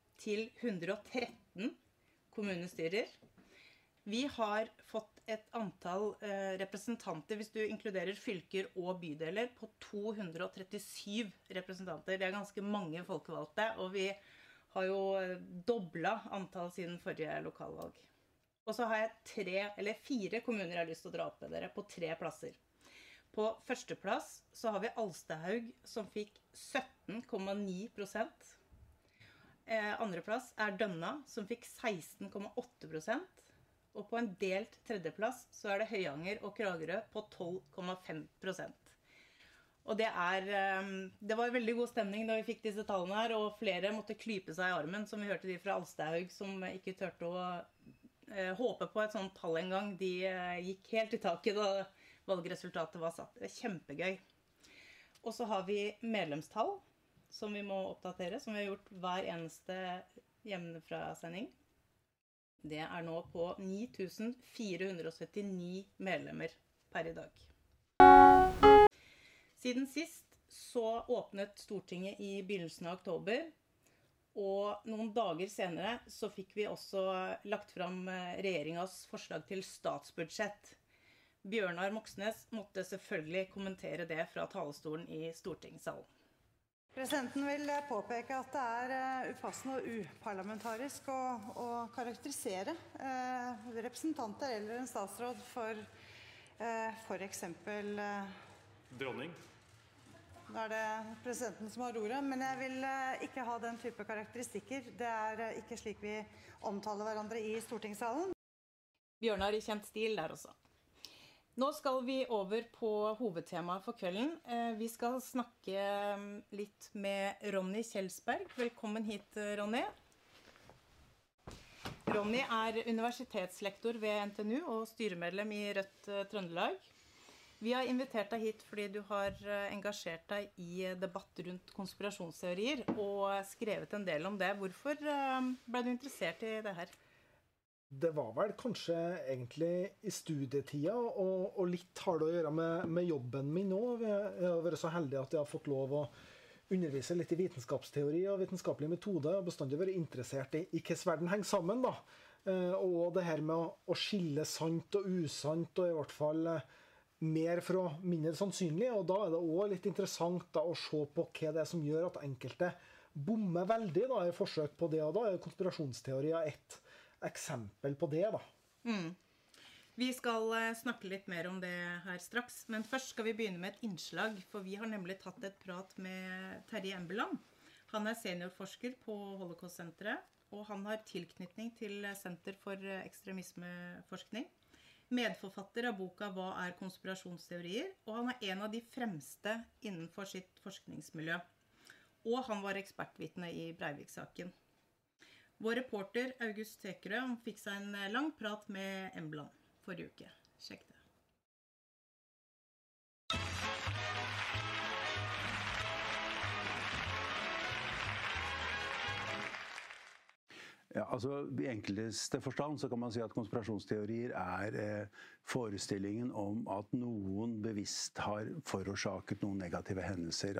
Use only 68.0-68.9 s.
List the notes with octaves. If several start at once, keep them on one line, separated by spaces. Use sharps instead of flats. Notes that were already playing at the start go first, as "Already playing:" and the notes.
Already playing: C#4 F#4
C#4 G#4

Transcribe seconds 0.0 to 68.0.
til 113 kommunestyrer. Vi har fått et antall eh, representanter, hvis du inkluderer fylker og bydeler, på 237 representanter. Det er ganske mange folkevalgte, og vi har jo dobla antall siden forrige lokalvalg. Og så har jeg tre, eller fire kommuner jeg har lyst til å dra opp med dere, på tre plasser. På førsteplass så har vi Alstahaug, som fikk 17,9% eh, Andreplass er Dønna, som fikk 16,8% og på en delt tredjeplass så er det Høyanger og Kragerø på 12,5% Og det er ehm, Det var veldig god stemning da vi fikk disse tallene her, og flere måtte klype seg i armen, som vi hørte de fra Alstahaug, som ikke turte å eh, håpe på et sånt tall engang. De eh, gikk helt i taket da valgresultatet var satt. Det er kjempegøy. Og så har vi medlemstall som vi må oppdatere, som vi har gjort hver eneste hjemmefra-sending. Det er nå på 9479 medlemmer per i dag.